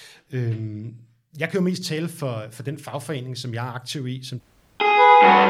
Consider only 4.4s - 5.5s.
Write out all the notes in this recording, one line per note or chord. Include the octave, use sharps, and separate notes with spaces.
G#4
B4
G2 F#4 B4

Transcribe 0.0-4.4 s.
Øh, jeg kan jo mest tale for, for den fagforening, som jeg er aktiv i, som